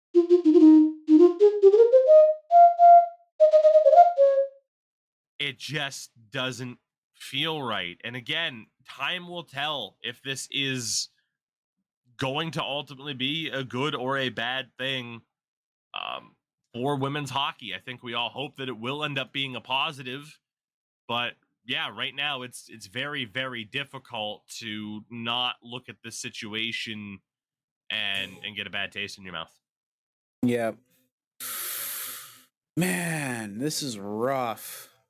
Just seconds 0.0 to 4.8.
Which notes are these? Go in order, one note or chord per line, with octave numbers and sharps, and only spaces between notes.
F4
F4
D#4
F4
D#4
D#4
F4
G#4
G4
G#4
A#4
C5
D#5
F5
F5
D#5
D#5
D#5
D#5
C#5
D#5
F5
C#5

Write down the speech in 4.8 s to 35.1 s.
it just doesn't feel right. And again, time will tell if this is going to ultimately be a good or a bad thing um, for women's hockey. I think we all hope that it will end up being a positive, but yeah, right now it's it's very very difficult to not look at this situation and and get a bad taste in your mouth. Yeah. Man, this is rough.